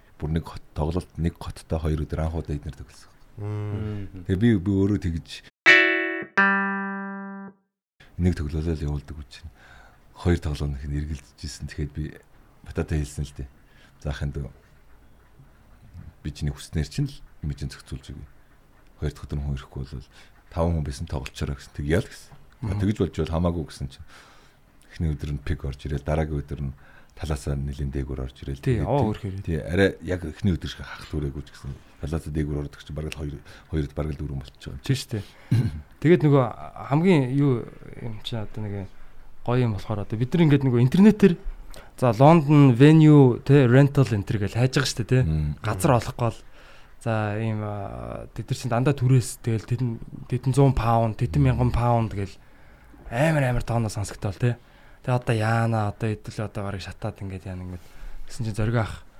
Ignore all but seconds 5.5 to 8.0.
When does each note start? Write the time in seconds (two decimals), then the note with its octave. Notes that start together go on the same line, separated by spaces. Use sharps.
5.66 E4 F#4 D5 E5
6.38 G3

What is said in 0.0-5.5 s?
Бүр нэг хот тоглолт нэг хоттой хоёр өдөр анх удаа эднэр тоглосон. Тэгээ би би өөрөө тэгж